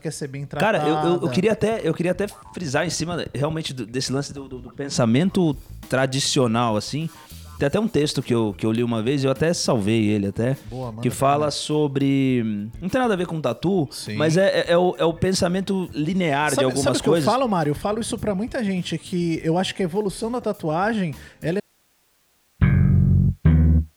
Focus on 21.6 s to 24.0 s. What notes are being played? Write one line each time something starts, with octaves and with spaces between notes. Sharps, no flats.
F#1 F2 A#2
D#2 D#3 F3 B3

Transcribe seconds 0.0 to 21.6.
quer ser bem tratada. Cara, eu, eu, eu queria até, eu queria até frisar em cima realmente do- desse lance do, do- do pensamento tradicional, assim. Tem até um texto que eu, que eu li uma vez, eu até salvei ele até, Boa, manda que fala sobre... Não tem nada a ver com tatu, Sim. mas é, é, é o, é o pensamento linear de Sabe, algumas sabe o que coisas. eu falo, Mário? Eu falo isso pra muita gente, que eu acho que a evolução da tatuagem, ela